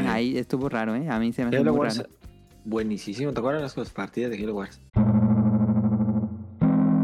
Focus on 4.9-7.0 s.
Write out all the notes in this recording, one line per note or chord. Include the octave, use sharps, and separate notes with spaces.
F#2 A#2 G#3 A3
E3 G#3 C4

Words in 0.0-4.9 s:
ahí estuvo raro, ¿eh? A mí se me hace Halo muy Wars, raro. buenísimo. ¿Te acuerdas las partidas de Halo Wars?